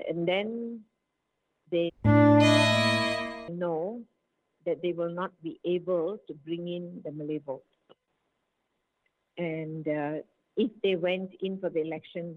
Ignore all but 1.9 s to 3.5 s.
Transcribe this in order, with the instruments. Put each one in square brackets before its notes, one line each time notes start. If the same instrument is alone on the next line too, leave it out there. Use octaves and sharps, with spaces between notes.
[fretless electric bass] A2 [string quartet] D4
[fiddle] E4 D#5
[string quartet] A#3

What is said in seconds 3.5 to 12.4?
know that they will not be able to bring in the Malay vote. And uh, if they went in for the election